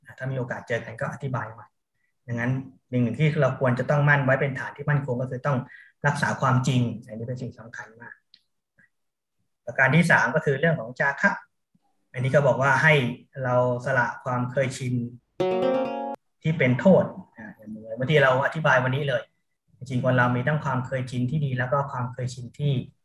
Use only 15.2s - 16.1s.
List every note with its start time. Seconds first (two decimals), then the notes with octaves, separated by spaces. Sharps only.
15.40 F#3
15.51 A#3
15.62 C4
15.74 C#4
15.85 C#4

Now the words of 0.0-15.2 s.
ถ้ามีโอกาสเจอกันก็อธิบายมาดังนั้นหนึ่งหนึ่งที่เราควรจะต้องมั่นไว้เป็นฐานที่มั่นคงก็คือต้องรักษาความจริงอันนี้เป็นสิ่งสำคัญมากประการที่สามก็คือเรื่องของจาคะอันนี้ก็บอกว่าให้เราสละความเคยชิน